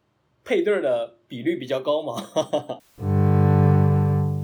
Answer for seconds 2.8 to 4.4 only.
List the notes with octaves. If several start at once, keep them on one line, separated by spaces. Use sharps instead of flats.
G2 D3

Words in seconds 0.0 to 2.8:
配对的比率比较高嘛？